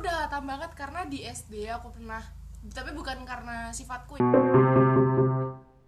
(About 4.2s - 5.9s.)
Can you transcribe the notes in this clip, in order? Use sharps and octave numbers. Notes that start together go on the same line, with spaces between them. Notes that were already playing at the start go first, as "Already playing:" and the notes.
Already playing: B2
C4
C3
C3
C3
C3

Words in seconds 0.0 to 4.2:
udah hatam banget karena di SD aku pernah tapi bukan karena sifatku